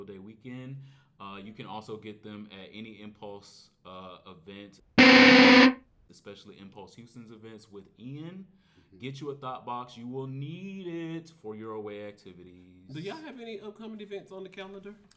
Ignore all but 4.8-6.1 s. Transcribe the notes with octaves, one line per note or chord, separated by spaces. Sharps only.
B3 C4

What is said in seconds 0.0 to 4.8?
Day weekend. Uh, you can also get them at any Impulse uh, event,